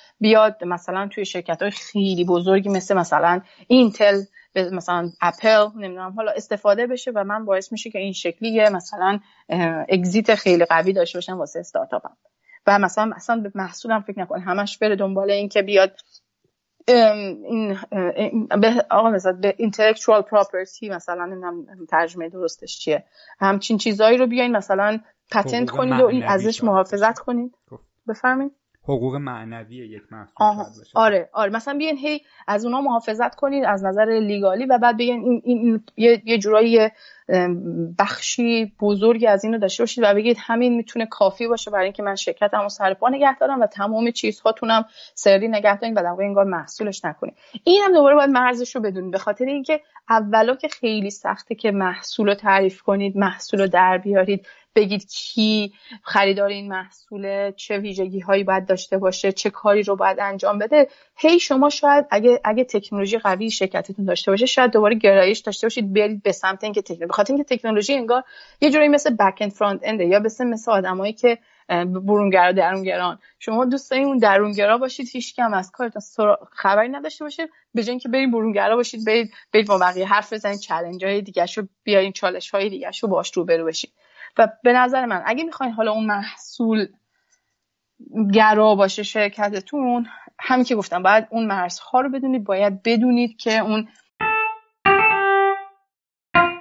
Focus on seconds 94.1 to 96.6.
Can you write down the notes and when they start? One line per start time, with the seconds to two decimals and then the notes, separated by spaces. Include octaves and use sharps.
94.21 A4
94.86 G4
94.99 A4
95.11 G4
96.35 F4